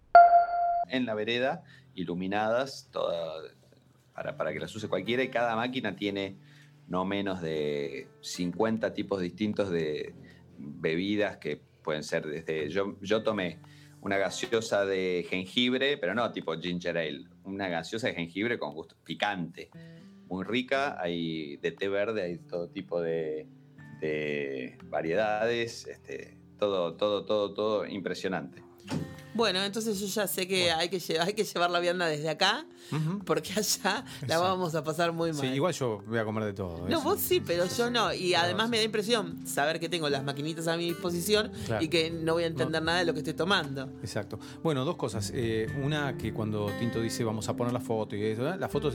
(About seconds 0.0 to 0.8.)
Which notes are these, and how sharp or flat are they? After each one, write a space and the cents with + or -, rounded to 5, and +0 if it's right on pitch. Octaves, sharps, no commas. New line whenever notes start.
F5 -10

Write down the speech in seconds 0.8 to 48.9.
En la vereda, iluminadas, toda, para, para que las use cualquiera. Y cada máquina tiene no menos de 50 tipos distintos de bebidas que pueden ser desde. Yo, yo tomé una gaseosa de jengibre, pero no tipo ginger ale, una gaseosa de jengibre con gusto picante, muy rica, hay de té verde, hay todo tipo de, de variedades, este, todo, todo, todo, todo impresionante. Bueno, entonces yo ya sé que hay, que llevar, hay que llevar la vianda desde acá, porque allá la Exacto. vamos a pasar muy mal. Sí, igual yo voy a comer de todo. No, eso. vos sí, pero yo no. Y Claro, además sí. me da impresión saber que tengo las maquinitas a mi disposición Claro. y que no voy a entender nada de lo que estoy tomando. Exacto. Bueno, dos cosas. Eh, una que cuando Tinto dice vamos a poner la foto y eso, las fotos